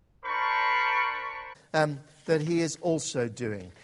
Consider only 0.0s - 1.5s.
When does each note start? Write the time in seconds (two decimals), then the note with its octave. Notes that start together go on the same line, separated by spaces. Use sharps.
0.24 D4 A#4 C5 B5 C#6